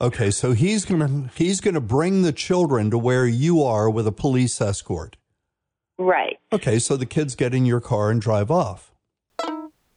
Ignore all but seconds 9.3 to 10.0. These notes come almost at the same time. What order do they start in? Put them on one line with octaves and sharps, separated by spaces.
E5 E4 D#4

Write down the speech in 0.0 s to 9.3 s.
Okay, so he's gonna he's gonna bring the children to where you are with a police escort. Right. Okay, so the kids get in your car and drive off,